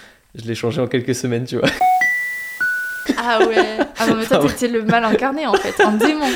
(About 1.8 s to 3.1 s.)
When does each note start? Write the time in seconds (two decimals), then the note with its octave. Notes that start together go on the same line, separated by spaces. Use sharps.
1.81 F#5
2.01 B6
2.61 F#6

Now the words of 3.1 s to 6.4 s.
Ah ouais. Ah non, mais toi, Ah t'étais le mal incarné en fait, un démon.